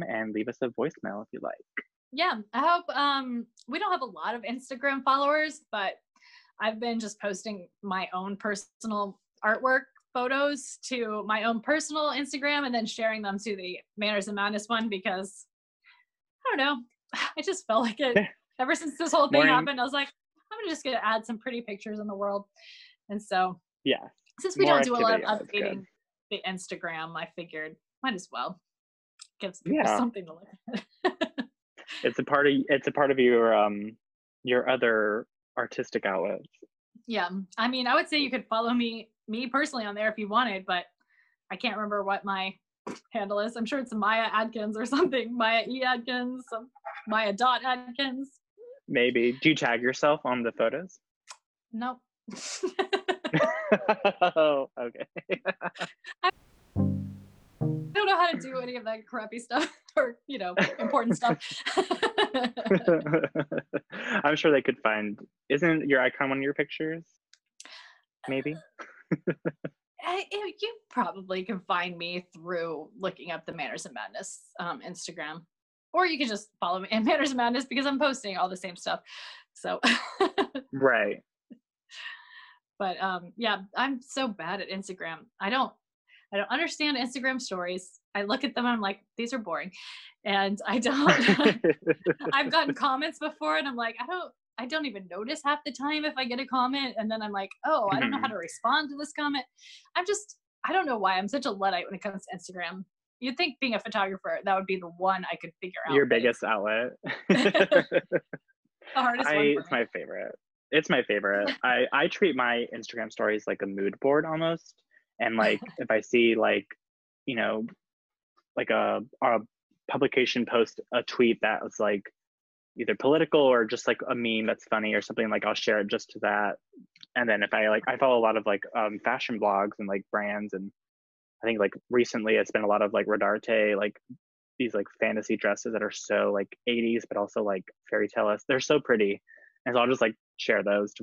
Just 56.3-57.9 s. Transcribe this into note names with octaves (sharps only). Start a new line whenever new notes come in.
G2 D3 G3 C4
C3 D#3 A#3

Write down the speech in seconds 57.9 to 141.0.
don't know how to do any of that crappy stuff or, you know, important stuff. I'm sure they could find. Isn't your icon one of your pictures? Maybe. I, you probably can find me through looking up the Manners and Madness um, Instagram, or you can just follow me at Manners and Madness because I'm posting all the same stuff. So, Right. but um, yeah, I'm so bad at Instagram. I don't, I don't understand Instagram stories. I look at them, I'm like, these are boring, and I don't. I've gotten comments before, and I'm like, I don't. I don't even notice half the time if I get a comment, and then I'm like, oh, I don't know how mm-hmm. to respond to this comment. I'm just, I don't know why I'm such a luddite when it comes to Instagram. You'd think being a photographer, that would be the one I could figure out. your biggest outlet. the hardest I, one. it's my favorite. It's my favorite. I I treat my Instagram stories like a mood board almost, and like if I see like, you know, like a a publication post a tweet that was like either political or just like a meme that's funny or something like I'll share it just to that. And then if I like I follow a lot of like um fashion blogs and like brands and I think like recently it's been a lot of like Rodarte like these like fantasy dresses that are so like 80s but also like fairy tale they're so pretty and so i'll just like share those to